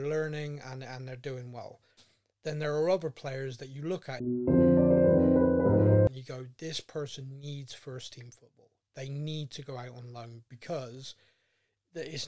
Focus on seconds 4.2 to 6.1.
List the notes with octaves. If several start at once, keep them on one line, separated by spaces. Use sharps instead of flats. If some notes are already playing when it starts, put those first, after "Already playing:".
Already playing: B2
F2 D3 F3 C5
D5
C5
F2 D#3 B4
C5
B4
B4
G#2 F3 C5
C5
C5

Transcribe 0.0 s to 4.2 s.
learning and, and they're doing well then there are other players that you look at